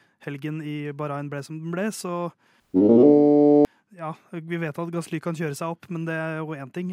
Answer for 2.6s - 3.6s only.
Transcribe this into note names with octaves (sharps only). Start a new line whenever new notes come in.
F#2
G#2
A#2
B2
D3